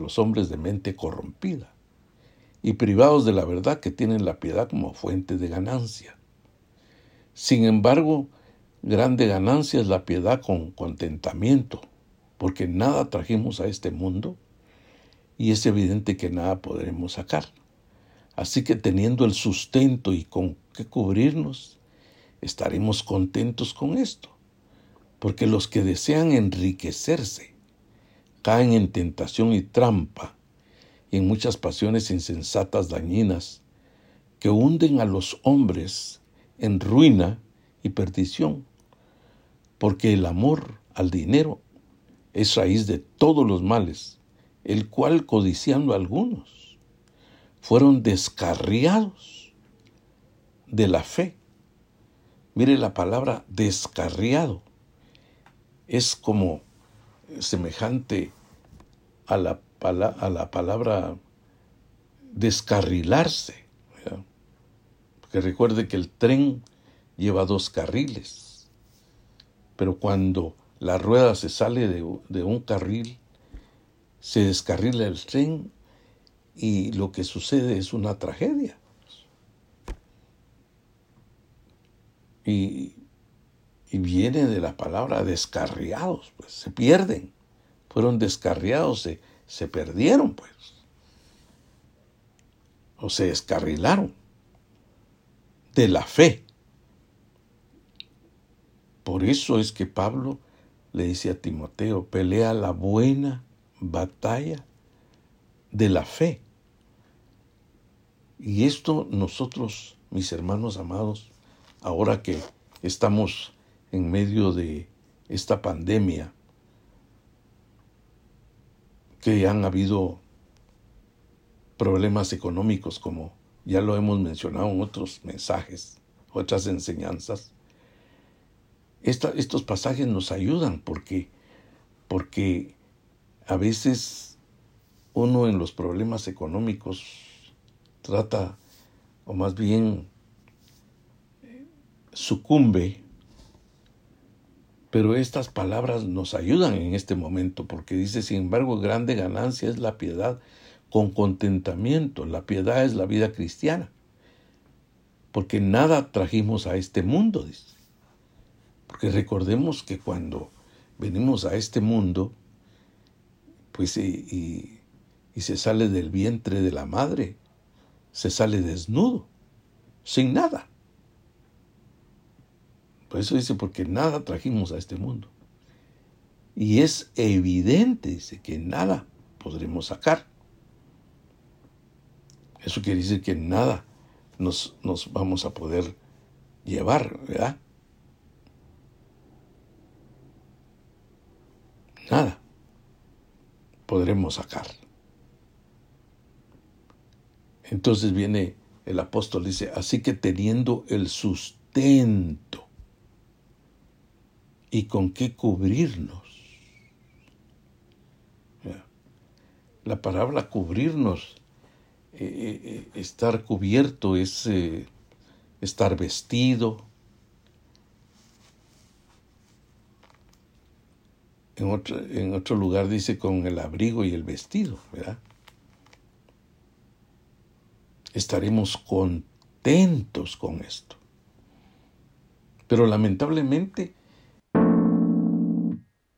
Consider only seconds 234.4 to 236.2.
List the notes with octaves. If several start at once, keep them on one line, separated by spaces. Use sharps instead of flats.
F3 A3 A#3 C4 D4